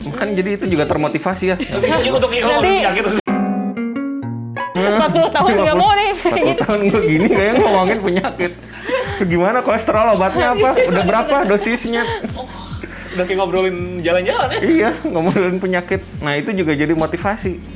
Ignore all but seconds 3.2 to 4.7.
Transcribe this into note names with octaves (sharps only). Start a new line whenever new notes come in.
G3 G#3 B3 C4 F#4
A#3
C#4
A#2
C#5 G#5 B5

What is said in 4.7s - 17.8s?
40 tahun nggak mau nih. 40 tahun gue gini kayak ngomongin penyakit gimana kolesterol obatnya apa? Udah berapa dosisnya? Udah kayak ngobrolin jalan-jalan ya. iya ngomongin penyakit. Nah itu juga jadi motivasi.